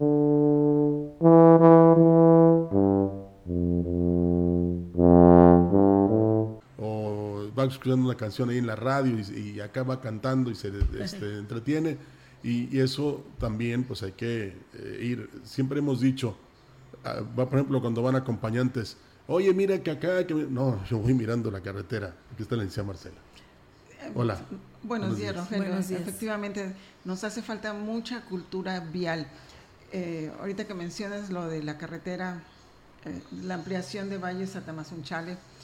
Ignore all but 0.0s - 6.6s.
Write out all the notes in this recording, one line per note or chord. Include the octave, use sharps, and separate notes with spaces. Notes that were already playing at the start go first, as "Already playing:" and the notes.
Already playing: D3
E3
E3
E3
G2
F2
F2
F2
G2
A2